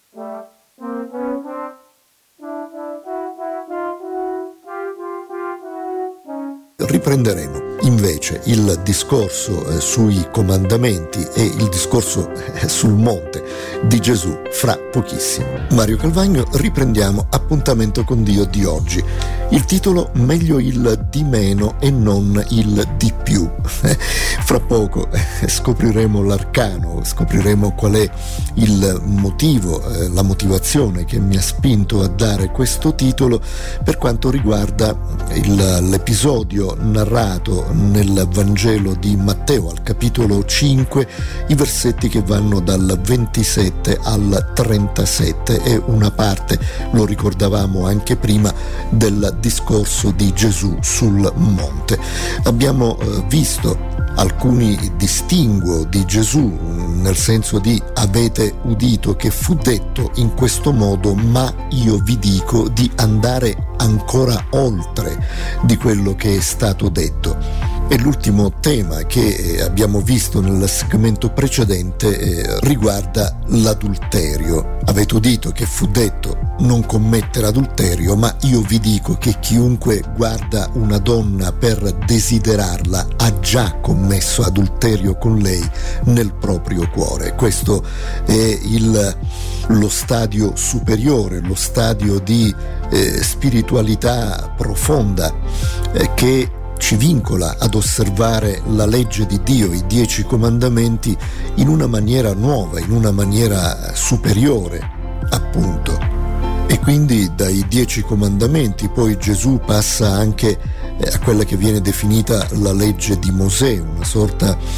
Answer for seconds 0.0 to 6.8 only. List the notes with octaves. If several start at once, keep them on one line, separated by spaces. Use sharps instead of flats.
G3 A3
A#3 C4
B3 C#4
C4 D4
D4 E4
D4 E4
E4 F#4
E4 F#4
D#4 F4
E4 F#4
F4 G4
F4 G4
F4 G4
E4 F#4
C#4 D#4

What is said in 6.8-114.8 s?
riprenderemo invece il discorso eh, sui comandamenti e il discorso eh, sul monte di Gesù fra pochissimo. Mario Calvagno, riprendiamo appuntamento con Dio di oggi. Il titolo Meglio il di meno e non il di più. Fra poco eh, scopriremo l'arcano, scopriremo qual è il motivo, la motivazione che mi ha spinto a dare questo titolo per quanto riguarda il, l'episodio narrato nel Vangelo di Matteo al capitolo 5 i versetti che vanno dal 27 al 37 è una parte, lo ricordavamo anche prima, del discorso di Gesù sul monte. Abbiamo eh, visto alcuni distinguo di Gesù nel senso di avete udito che fu detto in questo modo ma io vi dico di andare ancora oltre di quello che è stato detto. E l'ultimo tema che eh, abbiamo visto nel segmento precedente eh, riguarda l'adulterio. Avete udito che fu detto non commettere adulterio, ma io vi dico che chiunque guarda una donna per desiderarla ha già commesso adulterio con lei nel proprio cuore. Questo è il, lo stadio superiore, lo stadio di eh, spiritualità profonda eh, che ci vincola ad osservare la legge di Dio, i dieci comandamenti, in una maniera nuova, in una maniera superiore, appunto. E quindi dai dieci comandamenti poi Gesù passa anche eh, a quella che viene definita la legge di Mosè, una sorta